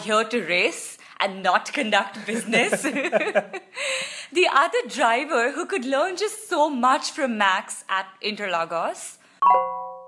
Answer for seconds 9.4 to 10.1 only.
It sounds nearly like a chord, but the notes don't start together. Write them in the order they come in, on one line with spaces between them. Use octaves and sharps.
C#6 B5 F#5 C5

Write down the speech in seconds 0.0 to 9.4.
here to race and not conduct business. the other driver who could learn just so much from Max at Interlagos,